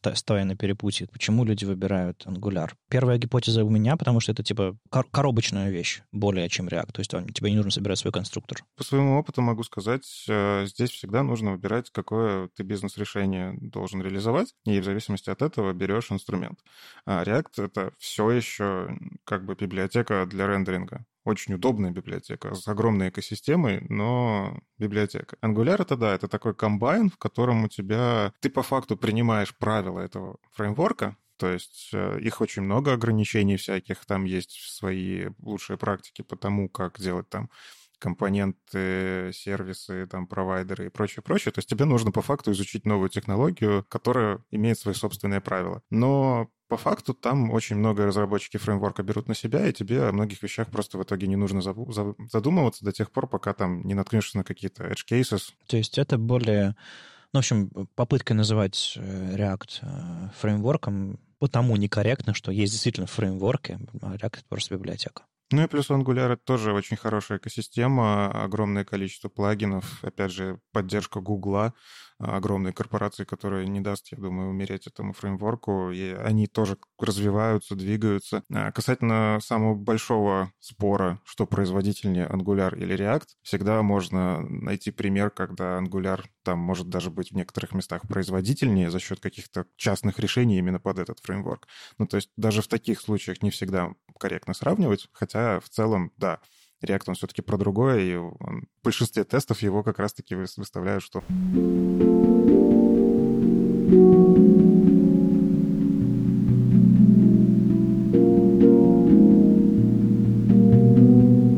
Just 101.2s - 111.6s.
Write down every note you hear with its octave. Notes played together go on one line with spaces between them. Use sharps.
F#3
A3 C4 F4 A4
F#3
A3 C4 F4 A4
A#3
D4 G4
A#3
D4 G4
C#3
F#3 A#3 D#4 F#4
C#3
F#3 A#3 D#4 F#4
F3
G#3 C#4
F3
G#3 C#4
D#3
G#3 C#4
D#3
G#3 C#4
B2
F#3 A3
B2
F#3 A3
G#3
C#4 E4
G#3
C#4 E4
G3
A#3 C#4 F4 A#4
G3
A#3 C#4 F4 A#4
F3
G#3 C4 D#4
F3
G#3 C4 D#4
A#2
G3 A#3
A#2
G3 A#3
B2
G3 B3
B2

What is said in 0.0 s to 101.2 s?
стоя на перепутье, почему люди выбирают Angular. Первая гипотеза у меня, потому что это типа коробочная вещь, более чем React. То есть тебе не нужно собирать свой конструктор. По своему опыту могу сказать, э, здесь всегда нужно выбирать, какое ты бизнес-решение должен реализовать, и в зависимости от этого берешь инструмент. А React— это все еще как бы библиотека для рендеринга очень удобная библиотека с огромной экосистемой, но библиотека. Angular это да, это такой комбайн, в котором у тебя ты по факту принимаешь правила этого фреймворка, то есть э, их очень много ограничений всяких, там есть свои лучшие практики по тому, как делать там компоненты, сервисы, там, провайдеры и прочее, прочее. То есть тебе нужно по факту изучить новую технологию, которая имеет свои собственные правила. Но по факту там очень много разработчики фреймворка берут на себя, и тебе о многих вещах просто в итоге не нужно задумываться до тех пор, пока там не наткнешься на какие-то edge cases. То есть это более... Ну, в общем, попытка называть э, React э, фреймворком потому некорректно, что есть действительно фреймворки, а React— это просто библиотека. Ну и плюс Angular это тоже очень хорошая экосистема, огромное количество плагинов, опять же, поддержка Гугла, огромной корпорации, которая не даст, я думаю, умереть этому фреймворку, и они тоже развиваются, двигаются. А касательно самого большого спора, что производительнее Angular или React, всегда можно найти пример, когда Angular там может даже быть в некоторых местах производительнее за счет каких-то частных решений именно под этот фреймворк. Ну, то есть даже в таких случаях не всегда корректно сравнивать, хотя в целом, да, React, он все-таки про другое, и он, в большинстве тестов его как раз-таки выставляют, что